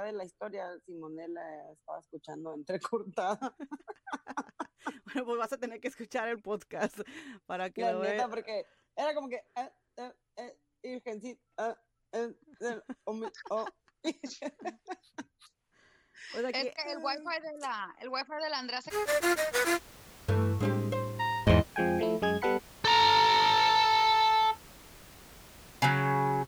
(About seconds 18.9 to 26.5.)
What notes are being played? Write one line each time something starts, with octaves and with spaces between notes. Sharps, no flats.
G#4
D5
F4
D#5
B4
F4
G2 E3 A3
A2 G3 G#3 C4 D4 G4
C5
A#5
E2 G#2 E3 C5 D#5
F2 F3 G#3 G5 G#5
F3 A3 E4
F#2 G#3 G#4 G#6
G3 B3 A4 F#5 B5 C#7
A4 A#5
C#3 F#3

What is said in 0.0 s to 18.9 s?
de la historia Simonela estaba escuchando entrecortada. Bueno, pues vas a tener que escuchar el podcast para que La lo neta, porque era como que eh, eh, eh, virgencita, eh, eh, eh, oh, mi- oh. O sea Es que- que el wifi de la, el wifi de la Andrea se